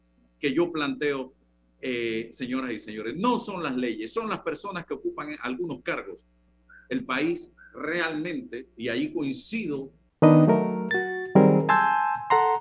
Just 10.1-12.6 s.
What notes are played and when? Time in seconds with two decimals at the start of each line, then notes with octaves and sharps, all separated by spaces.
10.22 D#3 B3 D4 D#4 B4 D#5
10.47 F#3 A3 A#4
10.91 F#4 A6
11.35 D#3 F#3 G3 C4 G#4 A#4
11.69 G#5 A5 C6 E6 G6 G#6
12.30 A4 F#5 A#5 C6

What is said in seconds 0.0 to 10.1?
que yo planteo, eh, señoras y señores. No son las leyes, son las personas que ocupan algunos cargos. El país realmente, y ahí coincido,